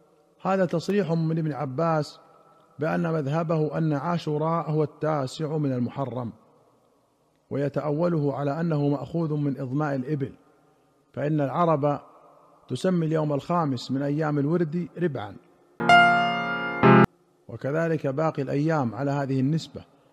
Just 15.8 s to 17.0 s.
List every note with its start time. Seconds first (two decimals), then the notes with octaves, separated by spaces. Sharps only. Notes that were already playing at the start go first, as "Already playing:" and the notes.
Already playing: C#3 F3 A#3
15.89 F5
16.83 C3 F3 G#3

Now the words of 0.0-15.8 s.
هذا تصريح من ابن عباس بأن مذهبه أن عاشوراء هو التاسع من المحرم ويتأوله على أنه مأخوذ من إضماء الإبل فإن العرب تسمي اليوم الخامس من أيام الورد ربعا.